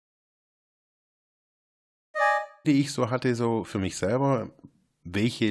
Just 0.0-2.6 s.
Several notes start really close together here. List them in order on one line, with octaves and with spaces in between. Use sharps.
D#5 D5 G#5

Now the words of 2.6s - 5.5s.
die ich so hatte, so für mich selber, welche